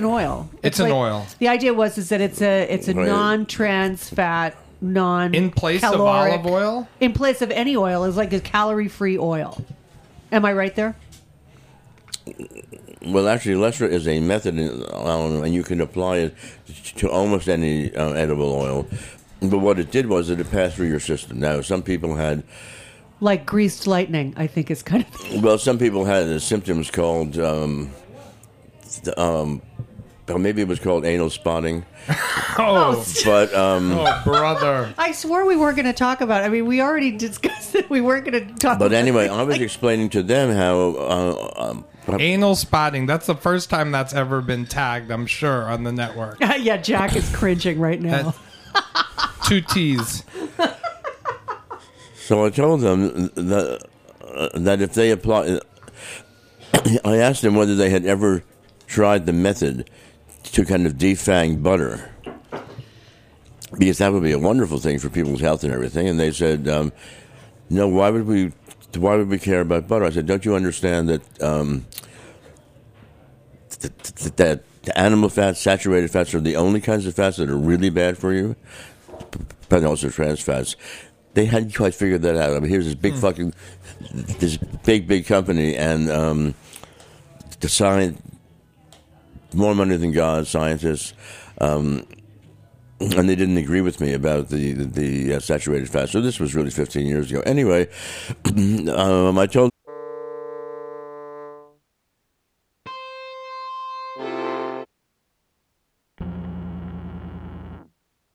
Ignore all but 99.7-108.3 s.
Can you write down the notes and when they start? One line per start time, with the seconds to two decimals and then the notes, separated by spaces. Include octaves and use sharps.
99.88 D3 A#4
102.87 C5
104.18 C3 E4 F4 A4
106.20 A#1 E2 F3 F#3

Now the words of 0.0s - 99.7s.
oil. It's an like- oil. The idea was is that it's a it's a Right. non-trans fat, non In place of olive oil? In place of any oil is like a calorie-free oil. Am I right there? Well, actually, Lestra is a method, um, and you can apply it to almost any uh, edible oil. But what it did was that it passed through your system. Now, some people had, Like greased lightning, I think is kind of. well, some people had the symptoms called, um, um, well, maybe it was called anal spotting. Oh, But um, oh, brother! I swore we weren't going to talk about. It. I mean, we already discussed it. We weren't going to talk. but about anyway, it. I was explaining to them how. Uh, um, Anal spotting. That's the first time that's ever been tagged. I'm sure on the network. yeah, Jack is cringing right now. Two T's. So I told them that uh, that if they apply, I asked them whether they had ever tried the method to kind of defang butter, because that would be a wonderful thing for people's health and everything. And they said, um, "No, why would we? Why would we care about butter?" I said, "Don't you understand that um, th- th- that animal fats, saturated fats, are the only kinds of fats that are really bad for you, but also trans fats." They hadn't quite figured that out. I mean, here's this big fucking, this big big company, and um, the science, more money than God, scientists, um, and they didn't agree with me about the the, the uh, saturated fat. So this was really 15 years ago. Anyway, um, I told